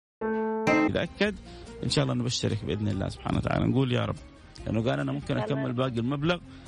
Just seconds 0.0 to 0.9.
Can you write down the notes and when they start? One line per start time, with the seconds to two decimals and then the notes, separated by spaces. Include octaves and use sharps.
0.21 A3
0.67 C4 D#4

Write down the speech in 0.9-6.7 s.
إذا أكد إن شاء الله نبشرك بإذن الله سبحانه وتعالى. نقول يا رب لأنه قال أنا ممكن أكمل باقي المبلغ.